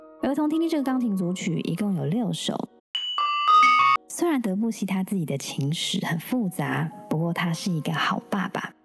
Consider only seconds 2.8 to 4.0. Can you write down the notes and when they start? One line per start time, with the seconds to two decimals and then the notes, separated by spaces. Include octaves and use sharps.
2.95 F#7
3.18 D6
3.48 D#6
3.63 C#7
3.79 C#6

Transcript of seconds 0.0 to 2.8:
《儿童天地》这个钢琴组曲一共有六首。